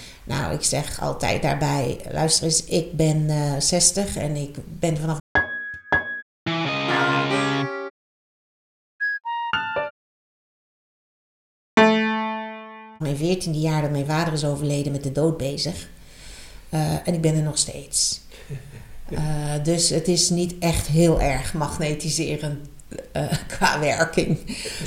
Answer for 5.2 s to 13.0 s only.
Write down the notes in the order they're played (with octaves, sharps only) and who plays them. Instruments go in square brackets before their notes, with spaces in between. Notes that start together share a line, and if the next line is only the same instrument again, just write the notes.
[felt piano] G#6
G#6
[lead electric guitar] E3
C#3 D#5
[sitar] B2 A#3 F4
C#4 G4
[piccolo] G#6
A#5
[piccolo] A5 [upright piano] F6 F#6 F7
[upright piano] D5
[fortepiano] A3